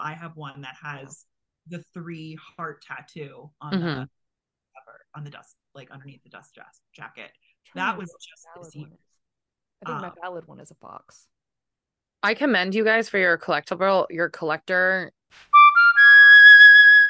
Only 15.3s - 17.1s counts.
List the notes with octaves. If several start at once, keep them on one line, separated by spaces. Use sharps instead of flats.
D6
F6
G#6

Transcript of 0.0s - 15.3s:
I have one that has the three heart tattoo on mm-hmm. the cover on the dust like underneath the dust jacket. That was just I think uh, my ballad one is a box. I commend you guys for your collectible, your collector